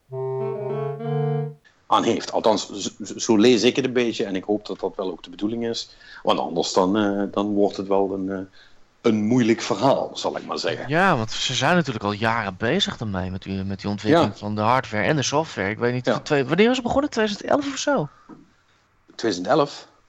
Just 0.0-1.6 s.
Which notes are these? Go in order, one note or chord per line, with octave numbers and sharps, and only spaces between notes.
C3
A3
C3 G#3
C#3 A3
D3 A#3